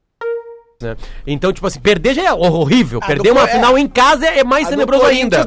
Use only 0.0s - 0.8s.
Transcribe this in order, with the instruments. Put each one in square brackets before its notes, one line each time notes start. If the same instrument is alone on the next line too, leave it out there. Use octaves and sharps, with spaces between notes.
[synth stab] A#4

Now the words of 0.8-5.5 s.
Paranaense, né? Então, tipo assim, perder já é hor- horrível. Ah, perder do uma é. final em casa é mais A tenebroso Corinthians, ainda.